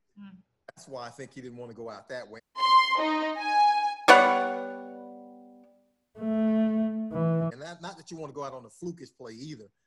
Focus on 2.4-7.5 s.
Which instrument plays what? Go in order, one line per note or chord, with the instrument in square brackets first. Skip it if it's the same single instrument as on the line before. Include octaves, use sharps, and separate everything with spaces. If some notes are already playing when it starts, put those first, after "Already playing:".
[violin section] C6
D#4
G#5
[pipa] G3 B3 C#5 F#5
[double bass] A3
E3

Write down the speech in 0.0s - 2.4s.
Mm. That's why I think he didn't want to go out that way.